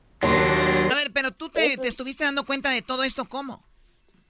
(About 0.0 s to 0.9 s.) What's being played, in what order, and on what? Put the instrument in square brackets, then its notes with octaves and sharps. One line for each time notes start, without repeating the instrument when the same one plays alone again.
[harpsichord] D#2 [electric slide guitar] F#3 D4 [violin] C6 A#6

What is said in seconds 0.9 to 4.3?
A ver, pero tú te, te estuviste dando cuenta de todo esto, ¿cómo?